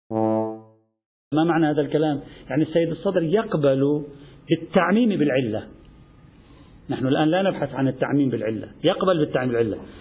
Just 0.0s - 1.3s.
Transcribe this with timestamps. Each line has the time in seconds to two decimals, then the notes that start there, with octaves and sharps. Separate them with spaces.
0.11 A2